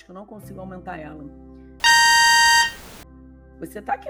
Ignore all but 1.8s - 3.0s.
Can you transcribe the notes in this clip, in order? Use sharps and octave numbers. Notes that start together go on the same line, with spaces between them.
A#5 G6 A#6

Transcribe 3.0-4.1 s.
Você tá aqui,